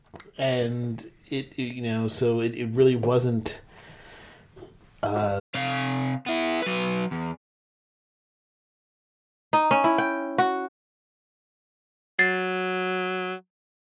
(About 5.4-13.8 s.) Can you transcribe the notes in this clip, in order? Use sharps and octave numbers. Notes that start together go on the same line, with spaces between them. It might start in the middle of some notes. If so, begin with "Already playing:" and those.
C3 F5
B3 E4
F#3 B4
E2
D#4
C#4
E4
G5
F#4
F#3 A6 C7